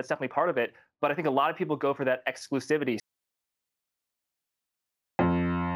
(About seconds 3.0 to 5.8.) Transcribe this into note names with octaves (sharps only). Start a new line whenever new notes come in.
F2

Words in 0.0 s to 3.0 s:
That's definitely part of it but I think a lot of people go for that exclusivity.